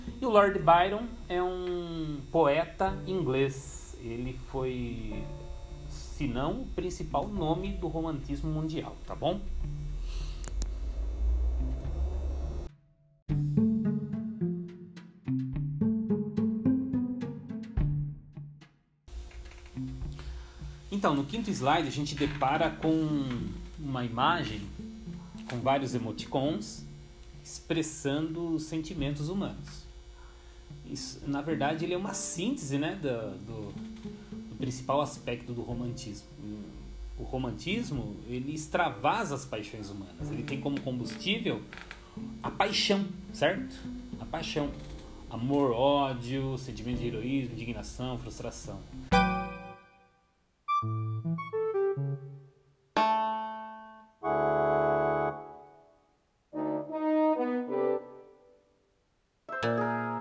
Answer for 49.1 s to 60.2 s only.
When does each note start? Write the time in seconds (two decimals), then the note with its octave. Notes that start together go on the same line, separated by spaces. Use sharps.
49.11 A1 F#3 B4 G5 D6 D#7
50.68 D6
50.82 A2
51.24 E3
51.38 C#6
51.53 A4
51.74 G4
51.97 C#3
52.97 A3
54.24 D2 D3 E4 G#4 F#5 C#6
56.54 D2 D#4 D5
56.91 D#4
57.36 B3
57.69 C3 D4 G4 A4 B4
59.49 C5 E5
59.63 A#2
59.77 G#4 A#4